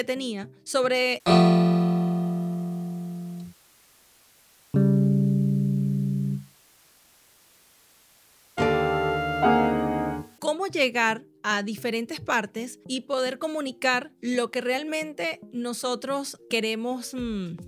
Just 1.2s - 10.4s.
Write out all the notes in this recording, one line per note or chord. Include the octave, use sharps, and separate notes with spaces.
F3 G3 A3 B3
C#3 G3
D#2 D3 G4 A4 D5 F5
A#3 C4 D#4 G#4 F#5